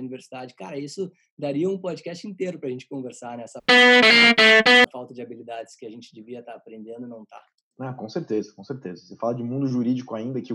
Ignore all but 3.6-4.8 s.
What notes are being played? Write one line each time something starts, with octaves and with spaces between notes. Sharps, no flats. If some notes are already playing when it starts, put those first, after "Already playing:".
B3
A3
A#3
A3
B3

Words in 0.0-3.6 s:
universidade. Cara, isso daria um podcast inteiro para a gente conversar nessa